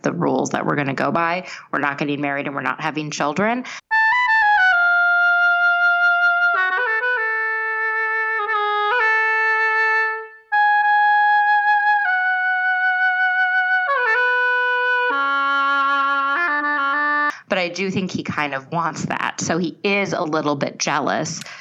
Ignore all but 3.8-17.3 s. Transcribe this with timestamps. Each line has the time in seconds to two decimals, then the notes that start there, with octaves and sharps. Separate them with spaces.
3.91 A5
4.12 B5
4.28 A5
4.42 G#5
4.58 F#5
4.72 F5
6.56 F#4
6.71 F#4
6.78 B4
6.87 A4
7.01 B4
7.17 A4
8.39 G#4
8.47 A4
8.54 G#4
8.91 B4
9.00 A4
10.52 G#5
10.83 G#5
12.05 F#5
13.88 C#5
13.97 B4
14.06 A4
14.15 B4
15.11 C#4
16.36 F4
16.48 D4
16.62 D4
16.78 C#4
16.93 D4